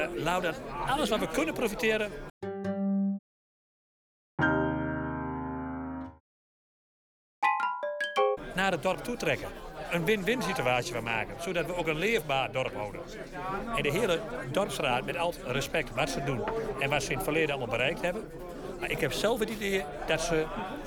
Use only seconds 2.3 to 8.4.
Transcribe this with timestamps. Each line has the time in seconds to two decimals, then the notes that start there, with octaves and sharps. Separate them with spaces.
2.43 G3
2.64 G3
4.39 D#2 C3 D#4 F6 G6
7.43 G#5 A5 C6 B6 D#7
7.60 B5 F6
7.83 D5
8.01 G#6 G7
8.16 G#4 C5 G5 C#6 D7 G7